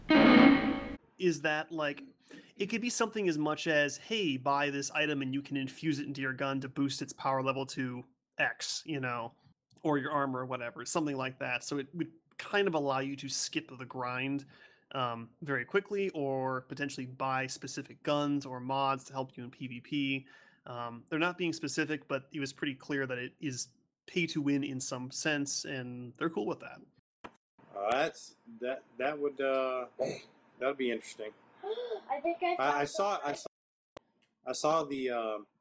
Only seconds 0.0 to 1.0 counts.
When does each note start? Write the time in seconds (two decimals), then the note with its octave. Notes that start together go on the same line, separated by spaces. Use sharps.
0.10 D#4
0.15 A3 C#4
0.25 B3 D#4
0.36 A3 C#4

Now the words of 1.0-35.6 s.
is that like it could be something as much as hey buy this item and you can infuse it into your gun to boost its power level to x you know or your armor or whatever something like that so it would kind of allow you to skip the grind um, very quickly or potentially buy specific guns or mods to help you in pvp um, they're not being specific but it was pretty clear that it is pay to win in some sense and they're cool with that uh, that's that that would uh that would be interesting. I think I. I, I saw I saw I saw the uh,